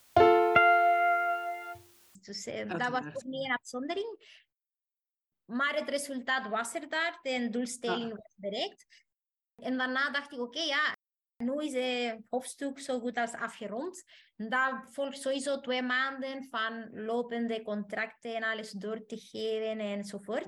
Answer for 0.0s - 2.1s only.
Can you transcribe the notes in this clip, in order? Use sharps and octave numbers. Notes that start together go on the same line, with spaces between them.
F4 A4
F5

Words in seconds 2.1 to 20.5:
Dus eh, dat was ook niet een uitzondering. Maar het resultaat was er daar, de doelstelling ah. was bereikt. En daarna dacht ik, oké, ja, nu is het hoofdstuk zo goed als afgerond. Dat volgt sowieso twee maanden van lopende contracten en alles door te geven enzovoort.